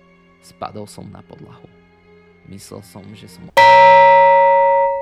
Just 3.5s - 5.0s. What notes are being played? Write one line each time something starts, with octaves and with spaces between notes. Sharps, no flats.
C#5 A#5 B6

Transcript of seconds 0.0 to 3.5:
Spadol som na podlahu. Myslel som, že som